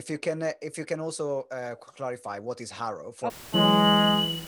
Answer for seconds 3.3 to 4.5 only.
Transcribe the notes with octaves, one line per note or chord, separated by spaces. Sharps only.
E3 F#3 G#3 F#7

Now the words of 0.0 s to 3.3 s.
If you can, uh, if you can also uh, clarify what is HARO for.